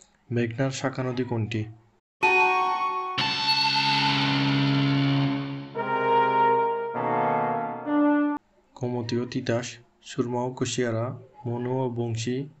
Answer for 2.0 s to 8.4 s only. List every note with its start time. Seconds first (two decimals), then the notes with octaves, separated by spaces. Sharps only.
2.23 F#4 G5 A5 A#5 C#6 D#7
3.18 C#2 A5
5.76 C3 G#3 A#4
6.95 B2 D#3 A#3 C#4 A4
7.85 D4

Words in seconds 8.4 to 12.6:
গোমতী ও তিতাস, সুরমা ও কুশিয়ারা, মনু ও বংশী